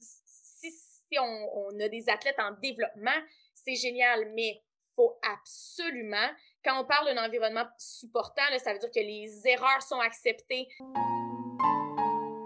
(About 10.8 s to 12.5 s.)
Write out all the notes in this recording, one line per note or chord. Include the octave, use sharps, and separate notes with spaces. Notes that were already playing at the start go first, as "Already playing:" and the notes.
Already playing: C4
A#2 G#5 A#5
B3
C6
D3 A5 B5
A3 G#5 A#5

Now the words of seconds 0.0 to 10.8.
si, si on, on, a des athlètes en développement, c'est génial, mais faut absolument, quand on parle d'un environnement supportant, là, ça veut dire que les erreurs sont acceptées,